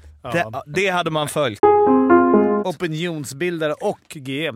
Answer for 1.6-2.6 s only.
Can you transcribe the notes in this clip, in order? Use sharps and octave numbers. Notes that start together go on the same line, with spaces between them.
G#4
C4
F4
G#3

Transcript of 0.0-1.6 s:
Ja. Det, det hade man följt.